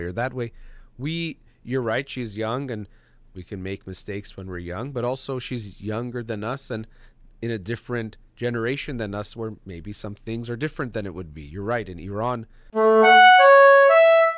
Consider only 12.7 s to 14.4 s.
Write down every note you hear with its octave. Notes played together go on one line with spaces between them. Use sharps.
A3
F#5
C#5
E5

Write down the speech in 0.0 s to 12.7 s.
or that way, we, you're right. She's young, and we can make mistakes when we're young, but also she's younger than us and in a different generation than us, where maybe some things are different than it would be. You're right. In Iran,